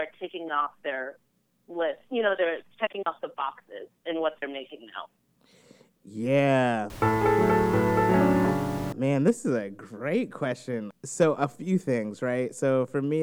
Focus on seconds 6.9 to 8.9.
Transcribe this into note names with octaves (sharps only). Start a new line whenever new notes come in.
A2 A4
G#4
A4
F#3 A3
A4
A2 B4
A4
F#3 A3 C#4
D4
C#3